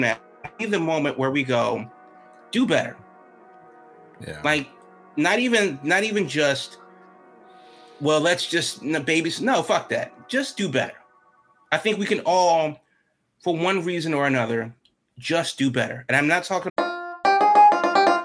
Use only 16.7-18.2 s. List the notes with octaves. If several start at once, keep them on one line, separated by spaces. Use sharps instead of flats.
F4
G4
G#4
G#4
F4
F4
G4
F4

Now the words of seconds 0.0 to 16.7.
now, be the moment where we go, do better. Yeah. Like, not even, not even just, well, let's just no, babies. No, fuck that. Just do better. I think we can all, for one reason or another, just do better. And I'm not talking